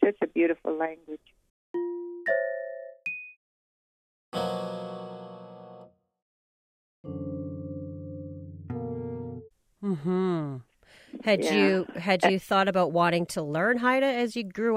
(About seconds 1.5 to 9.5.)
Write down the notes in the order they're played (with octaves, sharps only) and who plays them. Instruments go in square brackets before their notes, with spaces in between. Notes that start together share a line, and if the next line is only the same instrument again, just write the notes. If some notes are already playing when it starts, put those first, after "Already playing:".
[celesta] F4
C5 C#5 E5 A6 A#6
D#7
[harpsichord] B2 F3 F#3 A#3
[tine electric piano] F#2 D3 E3 [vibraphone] C#4 D4 C5
[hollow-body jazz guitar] B2 [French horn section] A#3 [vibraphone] A4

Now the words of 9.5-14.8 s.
Hmm. Had yeah. you had you thought about wanting to learn Haida as you grew